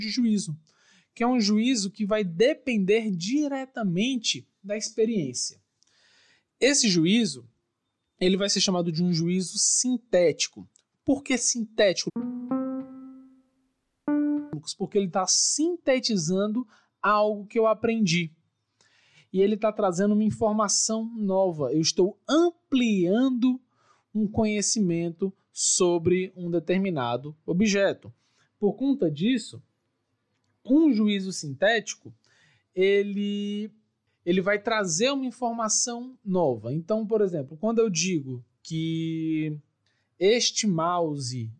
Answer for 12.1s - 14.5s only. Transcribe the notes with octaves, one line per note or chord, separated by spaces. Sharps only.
A#3
B3
C4
D4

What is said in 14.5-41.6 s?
Lucas? Porque ele está sintetizando algo que eu aprendi. E ele está trazendo uma informação nova. Eu estou ampliando um conhecimento sobre um determinado objeto. Por conta disso, um juízo sintético ele ele vai trazer uma informação nova. Então, por exemplo, quando eu digo que este mouse